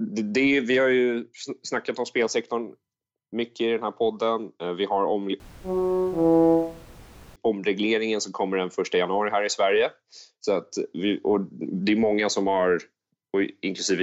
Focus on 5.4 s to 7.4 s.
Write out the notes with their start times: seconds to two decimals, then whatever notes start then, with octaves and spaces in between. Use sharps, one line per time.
5.65 F#3
6.13 E3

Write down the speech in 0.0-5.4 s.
det, vi har ju snackat om spelsektorn mycket i den här podden. Vi har om,